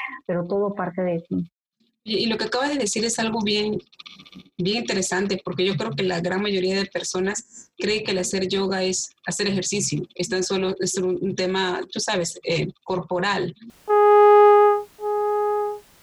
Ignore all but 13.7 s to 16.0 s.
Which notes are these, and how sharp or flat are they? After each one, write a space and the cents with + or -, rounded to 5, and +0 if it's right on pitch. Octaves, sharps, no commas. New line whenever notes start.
G#4 -5
G#4 +5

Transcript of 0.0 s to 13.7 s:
pero todo parte de ti. Y, lo que acabas de decir es algo bien, bien interesante, porque yo creo que la gran mayoría de personas cree que el hacer yoga es hacer ejercicio. Es tan solo es un, tema, tú sabes, eh, corporal,